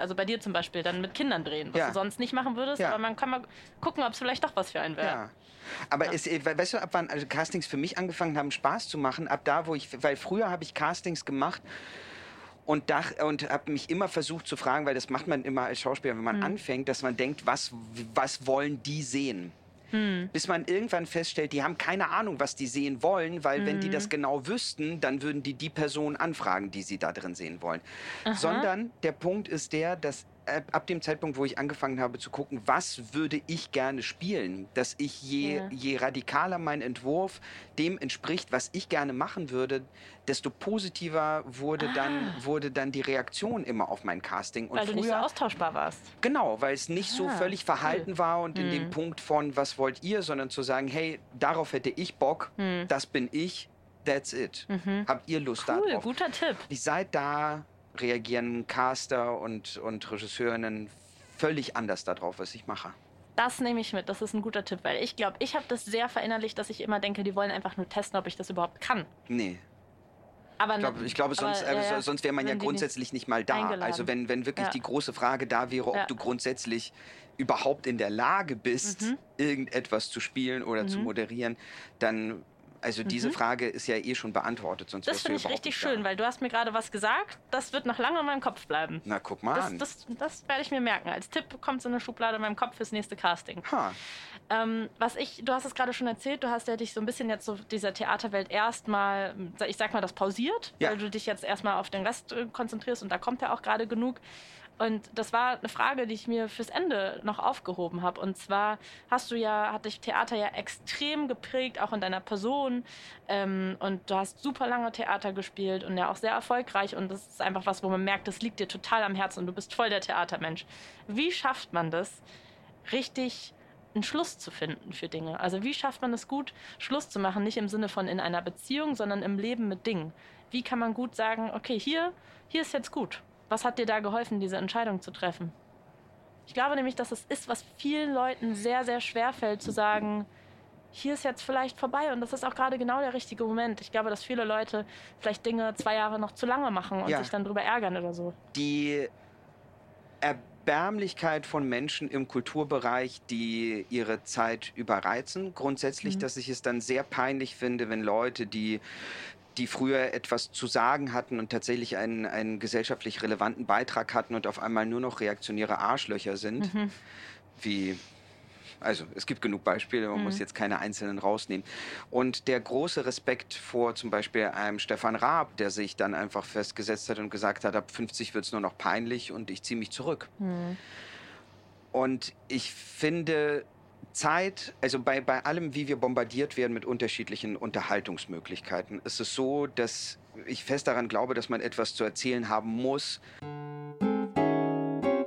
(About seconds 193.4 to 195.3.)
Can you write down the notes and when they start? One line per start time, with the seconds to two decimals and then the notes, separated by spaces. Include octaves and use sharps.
193.42 D3
194.01 G#3 C4 A4
194.36 D#3 C#4 D#4 F#4 G#4 E5
195.02 C4 C#4 F4 G4 C5 C#5